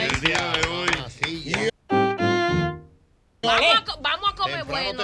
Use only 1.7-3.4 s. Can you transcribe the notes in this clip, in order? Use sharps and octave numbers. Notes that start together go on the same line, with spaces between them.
A2 G3 C4 D#4 G4
A2 G3 C4 D#4 F4
F1 D#2 D#3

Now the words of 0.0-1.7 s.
El día de hoy.